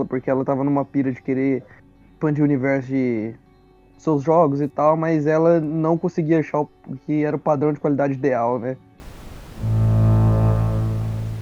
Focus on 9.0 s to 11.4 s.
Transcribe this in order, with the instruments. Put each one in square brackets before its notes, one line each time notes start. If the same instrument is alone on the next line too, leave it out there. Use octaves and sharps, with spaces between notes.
[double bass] A1 A2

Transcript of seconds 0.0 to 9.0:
porque ela tava numa pira de querer expandir o universo de seus jogos e tal, mas ela não conseguia achar o que era o padrão de qualidade ideal, né?